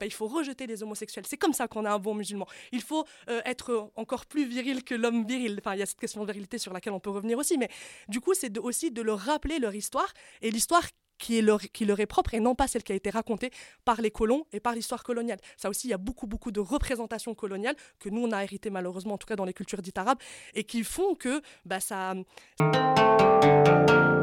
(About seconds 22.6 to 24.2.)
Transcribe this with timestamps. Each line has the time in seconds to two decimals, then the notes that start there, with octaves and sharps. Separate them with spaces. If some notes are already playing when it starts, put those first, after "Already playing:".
Already playing: D#3 A3
22.73 C4
22.96 A3
23.19 G3
23.42 D3
23.65 F2
23.88 A#3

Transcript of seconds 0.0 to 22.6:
il faut rejeter les homosexuels. C'est comme ça qu'on a un bon musulman. Il faut euh, être encore plus viril que l'homme viril. Enfin, il y a cette question de virilité sur laquelle on peut revenir aussi. Mais du coup, c'est aussi de leur rappeler leur histoire et l'histoire qui, leur, est propre et non pas celle qui a été racontée par les colons et par l'histoire coloniale. Ça aussi, il y a beaucoup, beaucoup de représentations coloniales que nous, on a hérité malheureusement, en tout cas dans les cultures dites arabes, et qui font que bah, ça